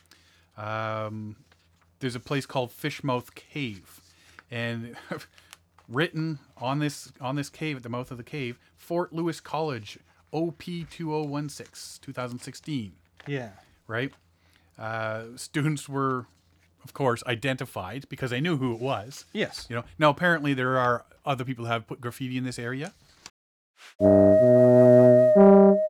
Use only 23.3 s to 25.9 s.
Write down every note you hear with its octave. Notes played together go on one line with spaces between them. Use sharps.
G2 D#5
B2
G3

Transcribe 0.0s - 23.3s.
Um, there's a place called Fishmouth Cave. And written on this on this cave at the mouth of the cave, Fort Lewis College, OP 2016, 2016 Yeah. right? Uh, students were, of course, identified because they knew who it was. Yes. You know. Now, apparently, there are other people who have put graffiti in this area.